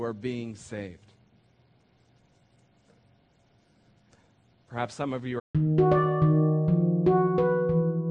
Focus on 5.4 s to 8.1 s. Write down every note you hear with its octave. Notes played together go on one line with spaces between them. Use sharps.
D#3
F#4
D5
D#3
F3
F#4
B4
E3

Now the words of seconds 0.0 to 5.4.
are being saved. Perhaps some of you